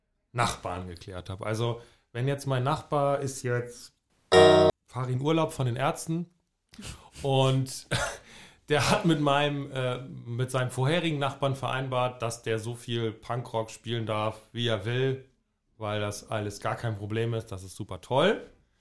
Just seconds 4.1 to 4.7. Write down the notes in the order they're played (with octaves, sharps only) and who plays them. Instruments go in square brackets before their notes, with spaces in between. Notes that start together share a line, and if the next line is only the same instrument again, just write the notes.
[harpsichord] F#2 D#3 A#4